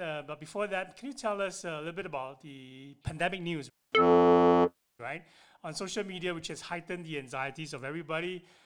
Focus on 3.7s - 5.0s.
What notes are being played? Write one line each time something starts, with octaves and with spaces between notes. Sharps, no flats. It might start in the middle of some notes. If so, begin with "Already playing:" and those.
F2 A4